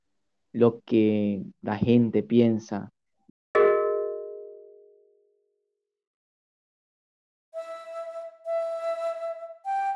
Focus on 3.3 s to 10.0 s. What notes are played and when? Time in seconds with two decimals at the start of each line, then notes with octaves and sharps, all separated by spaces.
3.55 F#4 G#4 A#4 D#5
7.54 E5
8.46 E5
9.65 G5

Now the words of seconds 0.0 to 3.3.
Lo que la gente piensa